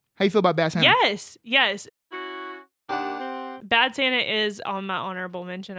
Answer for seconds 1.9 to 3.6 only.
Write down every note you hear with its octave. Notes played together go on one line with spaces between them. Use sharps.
C#4 E4 F#4
D#2 D4 G4 F#5
C4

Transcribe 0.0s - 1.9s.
How you feel about Bad Santa? Yes, yes.